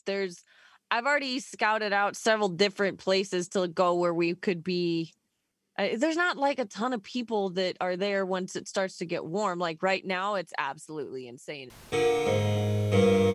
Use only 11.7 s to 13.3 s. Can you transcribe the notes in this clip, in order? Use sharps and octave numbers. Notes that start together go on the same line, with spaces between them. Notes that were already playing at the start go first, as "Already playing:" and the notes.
A#2 D3
G#2
G2 A#2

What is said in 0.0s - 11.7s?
There's, I've already scouted out several different places to go where we could be. Uh, there's not like a ton of people that are there once it starts to get warm. Like right now, it's absolutely insane.